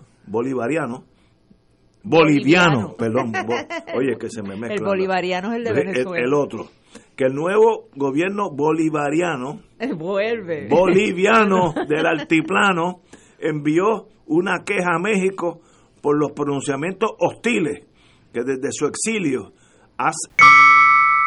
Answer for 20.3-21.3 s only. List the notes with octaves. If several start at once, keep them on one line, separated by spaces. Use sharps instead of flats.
D6 E6 B6 C#7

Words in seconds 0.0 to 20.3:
Bolivariano. Boliviano, Boliviano. perdón. bo- oye, que se me mezcla. El bolivariano es el de El- Venezuela. El, otro. que el nuevo gobierno bolivariano, vuelve, boliviano del altiplano, envió una queja a México por los pronunciamientos hostiles que desde su exilio ha,